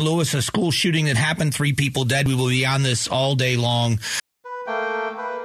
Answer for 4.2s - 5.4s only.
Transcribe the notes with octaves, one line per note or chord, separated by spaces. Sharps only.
B4
A3 A#3 G5
A#3 B4